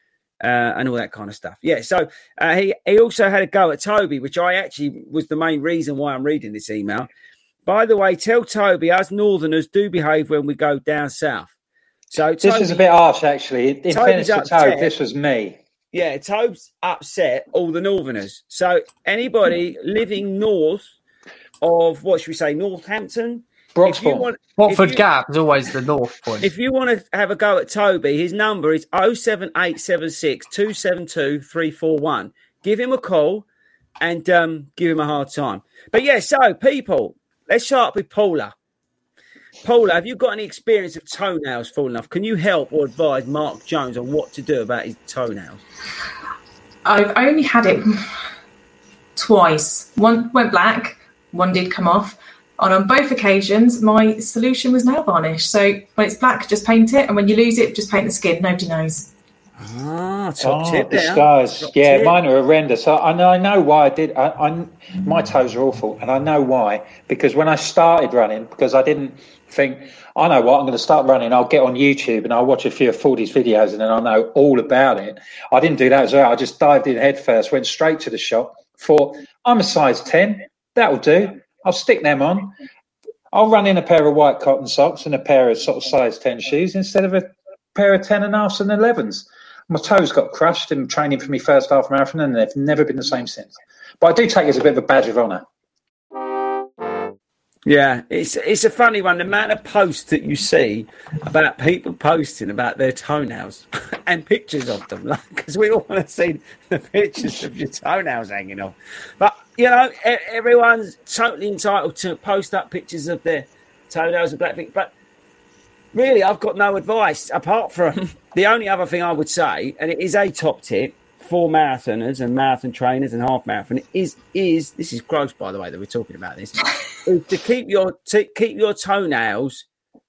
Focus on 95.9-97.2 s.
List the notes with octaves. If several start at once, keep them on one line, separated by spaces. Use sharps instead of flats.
C4 D#4 G4
G2 F3 A#3 A4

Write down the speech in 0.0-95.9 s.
uh, and all that kind of stuff. Yeah, so uh, he he also had a go at Toby, which I actually was the main reason why I'm reading this email. By the way, tell Toby us Northerners do behave when we go down south. So Toby, this is a bit harsh, actually. In Toby's fairness to Toby, this was me. Yeah, Toby's upset all the Northerners. So anybody living north of what should we say, Northampton, Broxbourne. Watford Gap is always the north point. If you want to have a go at Toby, his number is 07876 272 341. Give him a call and um, give him a hard time. But yeah, so people, let's start with Paula. Paula, have you got any experience of toenails falling off? Can you help or advise Mark Jones on what to do about his toenails? I've only had it twice. One went black, one did come off. And on both occasions, my solution was nail varnish. So when it's black, just paint it, and when you lose it, just paint the skin. Nobody knows. Ah, top oh, tip disguise. Top yeah, tip. mine are horrendous. I, I, know, I know why I did. I, I, my toes are awful, and I know why. Because when I started running, because I didn't think, I know what, I'm going to start running. I'll get on YouTube and I'll watch a few of Fordy's videos, and then I'll know all about it. I didn't do that as well. I just dived in head first, went straight to the shop. Thought, I'm a size 10. That'll do. I'll stick them on. I'll run in a pair of white cotton socks and a pair of sort of size 10 shoes instead of a pair of 10 and a halfs and 11s. My toes got crushed in training for my first half marathon and they've never been the same since. But I do take it as a bit of a badge of honour.